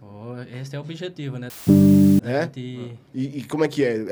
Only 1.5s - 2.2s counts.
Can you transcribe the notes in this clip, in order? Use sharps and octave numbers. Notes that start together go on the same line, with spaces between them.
G2 D3 G3 D4